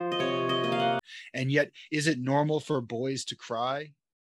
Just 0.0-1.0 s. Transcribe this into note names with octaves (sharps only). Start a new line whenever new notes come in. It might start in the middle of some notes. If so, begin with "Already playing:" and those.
Already playing: F3 C5
D#5
C3 C#5
D#5
A#3 D#5
F5
F#5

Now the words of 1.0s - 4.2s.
And yet, is it normal for boys to cry